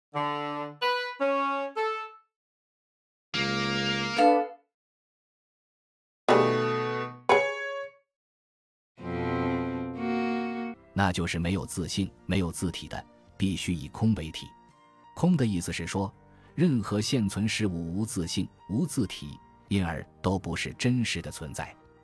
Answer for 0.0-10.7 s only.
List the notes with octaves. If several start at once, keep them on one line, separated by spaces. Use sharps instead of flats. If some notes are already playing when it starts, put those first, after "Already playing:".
D3
B4
C#4
A4
C#2 A#3
B3 D4 A4 B4 F5
B2 D#3 G3 A3 G#4
G#4 B4 C#5 C#7
F2 B2 C4
A#3 F#4